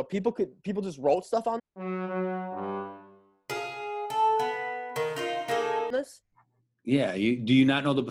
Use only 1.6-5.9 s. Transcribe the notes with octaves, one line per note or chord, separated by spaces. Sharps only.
F#3
F#3
G2
G#4 F5
A4
B3
D#3
D#4 F4 C5
A#3 D#4 G#4 A4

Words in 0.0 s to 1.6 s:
people could people just wrote stuff on